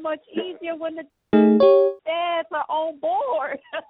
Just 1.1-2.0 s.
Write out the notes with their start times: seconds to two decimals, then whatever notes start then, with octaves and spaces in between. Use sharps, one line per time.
1.33 A3 D#4 G#4
1.60 G4 C#5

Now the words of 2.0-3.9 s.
dads are on board